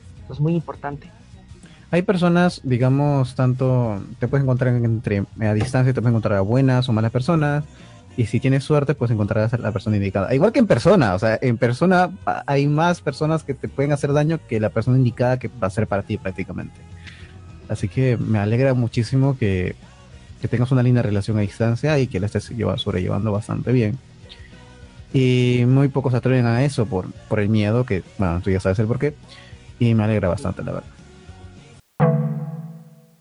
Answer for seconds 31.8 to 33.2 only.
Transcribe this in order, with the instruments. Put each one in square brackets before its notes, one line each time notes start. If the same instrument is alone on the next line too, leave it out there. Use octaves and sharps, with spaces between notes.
[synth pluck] D3 E3 A3